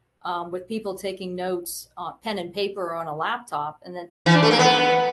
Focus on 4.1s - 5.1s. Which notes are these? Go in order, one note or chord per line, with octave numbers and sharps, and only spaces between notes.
E3
D4
A3
A#3
B3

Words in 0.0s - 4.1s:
um, with people taking notes on pen and paper or on a laptop, and that